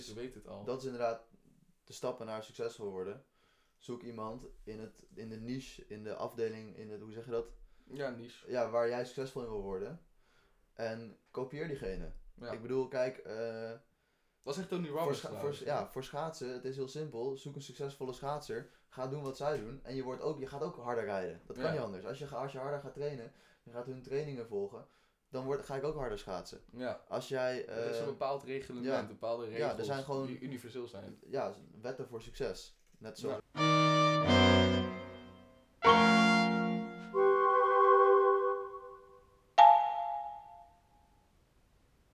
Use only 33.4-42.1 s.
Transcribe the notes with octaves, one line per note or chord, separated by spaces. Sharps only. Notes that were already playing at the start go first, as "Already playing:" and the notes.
D#3 D5
F#2 B3 C5
F3 A3 C#4 A#4 F5 F#5 C#6 G7
G4 B4 C6 C#6
F5 G#5 A5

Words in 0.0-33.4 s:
mensen weten het al. Dat is inderdaad de stappen naar succesvol worden. Zoek iemand in, het, in de niche, in de afdeling, in het, hoe zeg je dat? Ja, niche. Ja, waar jij succesvol in wil worden. En kopieer diegene. Ja. Ik bedoel, kijk, Dat is echt Tony voor, Robbins voor, ja, voor schaatsen, het is heel simpel. Zoek een succesvolle schaatser. Ga doen wat zij doen. En je, wordt ook, je gaat ook harder rijden. Dat kan Ja. niet anders. Als je, als je harder gaat trainen, je gaat hun trainingen volgen, dan word, ga ik ook harder schaatsen. Ja. Als jij... er is een eh, bepaald reglement, ja. bepaalde Ja, regels er zijn gewoon- die universeel zijn. ja, wetten voor succes. Net zoals Ja.